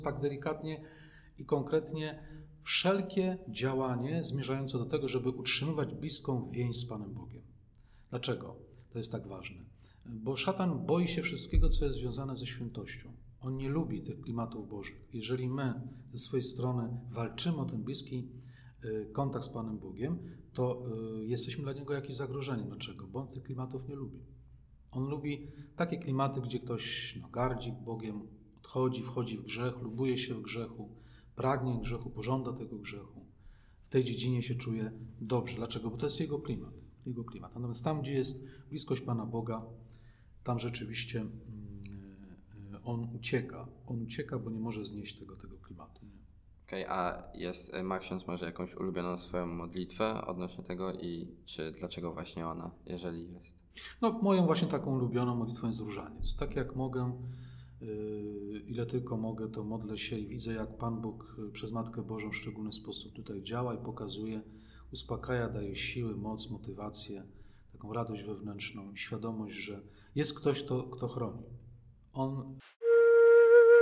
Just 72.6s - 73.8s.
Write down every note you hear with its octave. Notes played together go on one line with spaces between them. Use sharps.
A#4